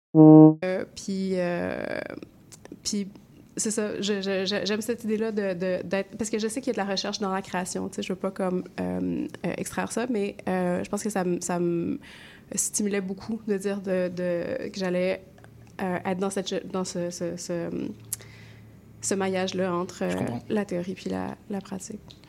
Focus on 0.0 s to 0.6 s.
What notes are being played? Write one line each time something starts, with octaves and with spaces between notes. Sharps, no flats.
D#3